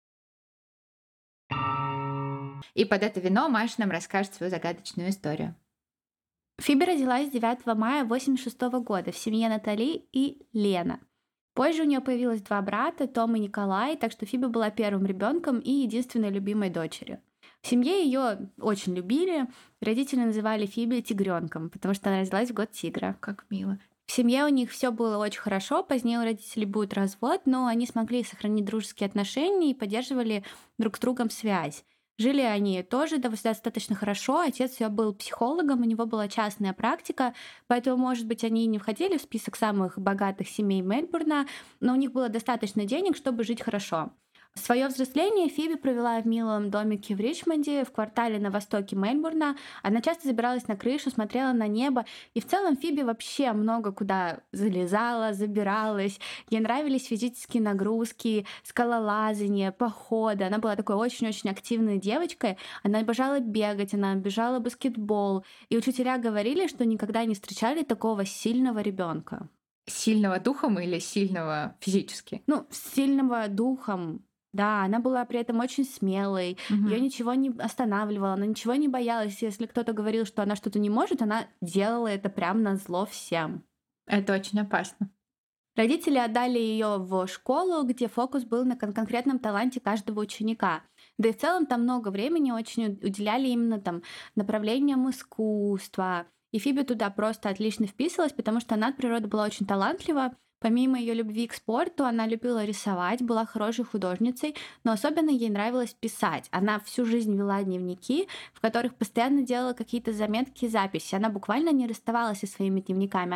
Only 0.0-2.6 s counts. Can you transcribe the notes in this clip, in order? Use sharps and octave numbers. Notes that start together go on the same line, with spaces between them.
C#3 A#5 D6 E6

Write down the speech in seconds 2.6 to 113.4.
И под это вино Маша нам расскажет свою загадочную историю. Фиби родилась 9 мая 1986 года в семье Натали и Лена. Позже у нее появилось два брата, Том и Николай, так что Фиби была первым ребенком и единственной любимой дочерью. В семье ее очень любили. Родители называли Фиби тигренком, потому что она родилась в год тигра. Как мило. В семье у них все было очень хорошо. Позднее у родителей будет развод, но они смогли сохранить дружеские отношения и поддерживали друг с другом связь. Жили они тоже достаточно хорошо. Отец ее был психологом, у него была частная практика, поэтому, может быть, они не входили в список самых богатых семей Мельбурна, но у них было достаточно денег, чтобы жить хорошо. Свое взросление Фиби провела в милом домике в Ричмонде, в квартале на востоке Мельбурна. Она часто забиралась на крышу, смотрела на небо. И в целом Фиби вообще много куда залезала, забиралась. Ей нравились физические нагрузки, скалолазание, походы. Она была такой очень-очень активной девочкой. Она обожала бегать, она обожала баскетбол. И учителя говорили, что никогда не встречали такого сильного ребенка. Сильного духом или сильного физически? Ну, сильного духом, да, она была при этом очень смелой, угу. ее ничего не останавливало, она ничего не боялась. Если кто-то говорил, что она что-то не может, она делала это прямо на зло всем. Это очень опасно. Родители отдали ее в школу, где фокус был на кон- конкретном таланте каждого ученика. Да и в целом там много времени очень уделяли именно там направлениям искусства. И Фиби туда просто отлично вписывалась, потому что она от природы была очень талантлива, Помимо ее любви к спорту, она любила рисовать, была хорошей художницей, но особенно ей нравилось писать. Она всю жизнь вела дневники, в которых постоянно делала какие-то заметки и записи. Она буквально не расставалась со своими дневниками.